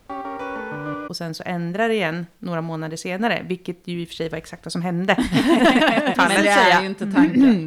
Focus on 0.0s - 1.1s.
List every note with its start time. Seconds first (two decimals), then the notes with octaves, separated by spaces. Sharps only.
0.09 C#4 G4
0.25 C#4 A#4
0.39 C#4 B4
0.56 A3 B4
0.72 D3
0.86 D4